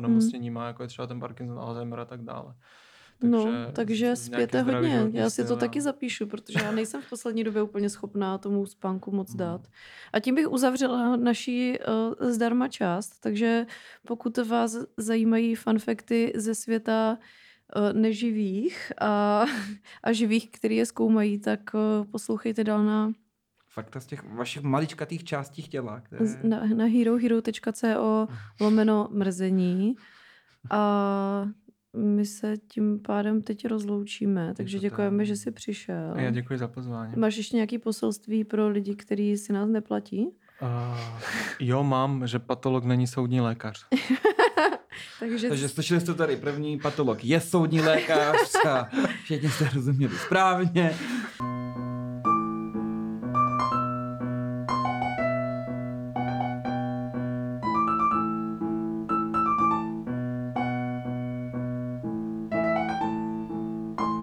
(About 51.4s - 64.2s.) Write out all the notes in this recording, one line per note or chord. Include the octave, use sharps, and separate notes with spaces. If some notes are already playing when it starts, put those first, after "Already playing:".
Already playing: B2 C6
B2
A2 E3 D6
A2 E3
B2
D6
D6
C6
B2 E6
B2
B2 C6
F#5
F#5
B2 E5
B2
B2 F#5
G5
F#5
B2 G5
B2
A2 E3 B5
D6
E6
D6
A2 E3 E6
A2 E3
A2 E3 E6
E6
D6
A2 E3 D6
A5
B2
B2 F#5
B2
B2
A2 E3
A2 E3 E5
E5
F#5
G5
A2 E3 A5
A2 E3
A2 E3 C6